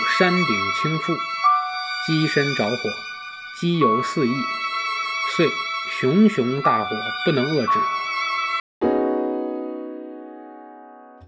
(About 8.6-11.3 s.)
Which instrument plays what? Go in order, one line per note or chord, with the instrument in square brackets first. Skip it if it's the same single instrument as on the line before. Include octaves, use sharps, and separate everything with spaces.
[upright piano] B3 C#4 D#4 F#4 G#4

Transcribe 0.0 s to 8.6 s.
山顶倾覆，机身着火，机油四溢，遂熊熊大火不能遏制。